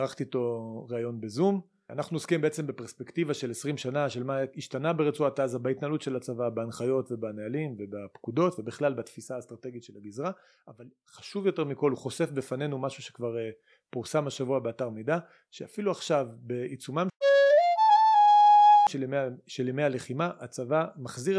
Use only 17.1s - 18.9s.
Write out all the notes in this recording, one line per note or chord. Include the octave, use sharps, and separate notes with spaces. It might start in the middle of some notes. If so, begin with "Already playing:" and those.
C#5
D5
F5
A5
G#5
A5
G#5